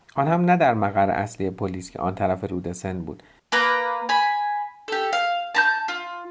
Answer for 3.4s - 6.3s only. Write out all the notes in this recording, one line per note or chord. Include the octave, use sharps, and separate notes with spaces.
A#3 B4 A#5
G#5 B5
G4 A4
F5
A5 A#5 G6
F4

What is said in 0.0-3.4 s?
آن هم نه در مقر اصلی پلیس که آن طرف رودسن بود